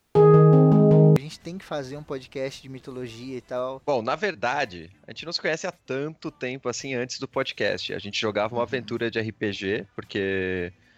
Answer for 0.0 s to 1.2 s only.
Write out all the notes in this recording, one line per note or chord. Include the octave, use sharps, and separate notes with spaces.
D#3 G#4
D#3
C4
G#3
D#3